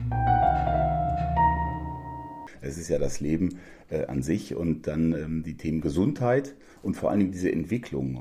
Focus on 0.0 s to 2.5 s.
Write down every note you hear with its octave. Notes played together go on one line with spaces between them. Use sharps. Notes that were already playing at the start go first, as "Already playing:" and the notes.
Already playing: B1 A#2 B3
G5
F#5
C2 C3 D#3 F5
F5
E5
D2 C3 E3
A#5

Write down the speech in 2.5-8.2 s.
Es ist ja das Leben äh, an sich und dann ähm, die Themen Gesundheit und vor allen Dingen diese Entwicklung